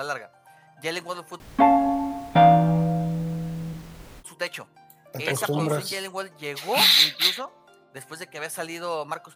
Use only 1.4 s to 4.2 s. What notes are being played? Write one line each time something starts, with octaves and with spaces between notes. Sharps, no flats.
C#4 F5 A5
E3 D#4 D5 F5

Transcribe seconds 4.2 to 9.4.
su techo. Te Esa de Jalen Waddle llegó incluso después de que había salido Marcus